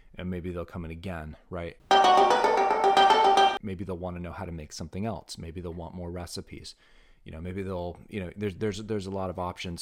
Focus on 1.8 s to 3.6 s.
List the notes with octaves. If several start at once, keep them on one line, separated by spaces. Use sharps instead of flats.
G4
F#4
G4
B4
A4
G4
A4
G4
G4
A4
G4
G4